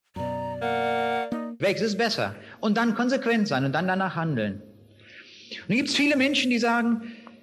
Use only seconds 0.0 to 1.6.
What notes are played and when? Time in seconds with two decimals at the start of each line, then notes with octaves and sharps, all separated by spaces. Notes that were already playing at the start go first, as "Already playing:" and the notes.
0.16 F#2 B2 D5 A#5
0.62 A#3 F#5
1.32 A#3 D#4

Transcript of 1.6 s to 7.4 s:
Welches ist besser? Und dann konsequent sein und dann danach handeln. Und gibt es viele Menschen, die sagen,